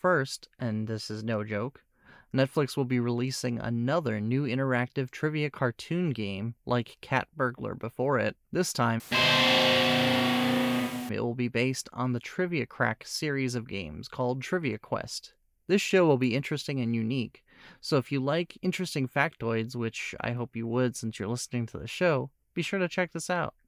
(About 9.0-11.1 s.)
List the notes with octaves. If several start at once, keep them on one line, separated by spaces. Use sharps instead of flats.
B2 C5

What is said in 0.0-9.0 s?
1st, and this is no joke, Netflix will be releasing another new interactive trivia cartoon game like Cat Burglar before it. This time